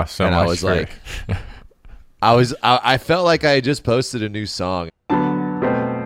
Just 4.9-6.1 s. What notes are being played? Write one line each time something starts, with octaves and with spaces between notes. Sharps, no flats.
D3 F#3 B3 A5
B2 A3 C4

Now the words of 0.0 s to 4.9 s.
So and much. I was for- like, I was, I, I felt like I had just posted a new song.